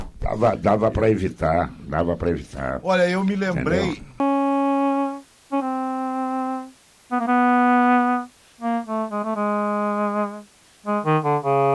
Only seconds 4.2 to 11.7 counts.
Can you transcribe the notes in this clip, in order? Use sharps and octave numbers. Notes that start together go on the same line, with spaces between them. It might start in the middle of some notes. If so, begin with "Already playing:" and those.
Already playing: C#4
C#4
C4
B3
A#3
B3
A#3
A3
G#3
A3
G#3
G#3
D#3
D3
C#3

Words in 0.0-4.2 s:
Dava, dava para evitar, dava para evitar. Olha, eu me lembrei, Entendeu?